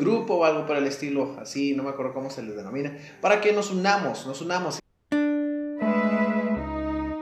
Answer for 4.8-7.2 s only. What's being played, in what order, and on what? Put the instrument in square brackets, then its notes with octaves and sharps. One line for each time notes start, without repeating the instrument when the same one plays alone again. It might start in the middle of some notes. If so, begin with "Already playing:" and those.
[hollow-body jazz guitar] D4
[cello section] G#3 B4 E5 [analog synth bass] A3
[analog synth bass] C#2 [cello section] D#4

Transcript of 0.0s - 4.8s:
grupo o algo por el estilo, así, no me acuerdo cómo se les denomina, para que nos unamos, nos unamos